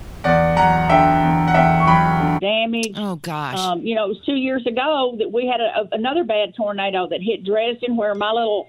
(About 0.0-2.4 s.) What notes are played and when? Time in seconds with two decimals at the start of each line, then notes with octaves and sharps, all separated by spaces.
0.24 E2 D5 F#5
0.56 F#3 F#5 A#5
0.90 D3 E5 G5
1.22 E2
1.48 F#5
1.54 E2 E5 G5
1.80 C#6
1.87 F#3 G5 B5
2.20 D3